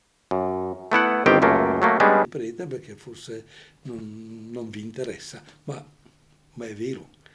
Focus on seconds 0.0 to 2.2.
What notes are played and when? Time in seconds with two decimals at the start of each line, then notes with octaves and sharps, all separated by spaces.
0.31 F#2
0.92 A3 B3 E4 F#5
1.26 G1 D#3 C4 G4 G5
1.42 C#2 F#2 A3 A#3
1.82 F#3 A3 A#3
2.00 G3 G#3 B3 C#4 D4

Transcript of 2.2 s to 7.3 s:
prete perché forse non, non vi interessa, ma, ma è vero